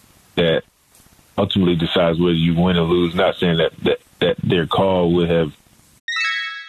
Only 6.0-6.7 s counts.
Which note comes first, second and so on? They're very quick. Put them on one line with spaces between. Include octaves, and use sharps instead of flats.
A#6 B6 E6 C#7 G#6